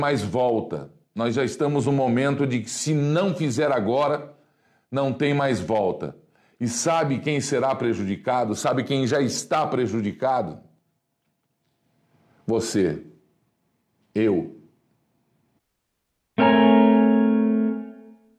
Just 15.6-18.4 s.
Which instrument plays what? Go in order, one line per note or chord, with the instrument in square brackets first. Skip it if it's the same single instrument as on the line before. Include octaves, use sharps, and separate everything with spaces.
[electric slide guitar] A3 C4 A#4 C#5 G#5 A#5